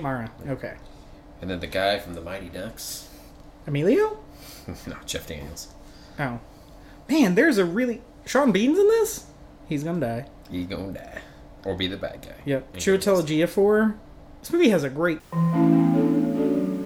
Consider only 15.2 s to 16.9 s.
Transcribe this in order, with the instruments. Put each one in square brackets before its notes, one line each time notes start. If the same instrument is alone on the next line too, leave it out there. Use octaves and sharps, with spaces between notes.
[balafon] E3
A3 C#4 E4
B3
D4 A4 C#5
A3
C#4 F#4 A4 D5
F#3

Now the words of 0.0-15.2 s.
Mara. Okay. And then the guy from the Mighty Ducks. Emilio. no, Jeff Daniels. Oh, man, there's a really Sean Bean's in this. He's gonna die. He gonna die. Or be the bad guy. Yep. Chiwetel Ejiofor. This movie has a great